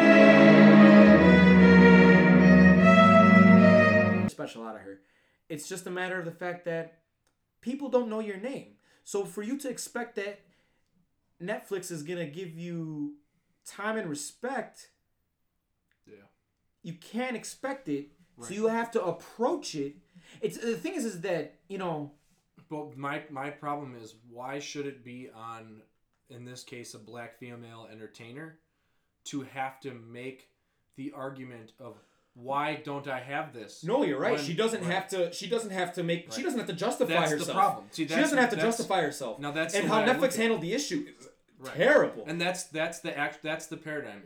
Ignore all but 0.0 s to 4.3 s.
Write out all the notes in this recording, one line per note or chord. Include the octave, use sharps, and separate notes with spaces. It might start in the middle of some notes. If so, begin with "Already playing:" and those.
Already playing: D#3 G#3 C#4 E4 E5
D#5
E2 D#3 F#3 B3 B4
A#4
D#5
G#2 F#3 A#3 E5
E5
D#5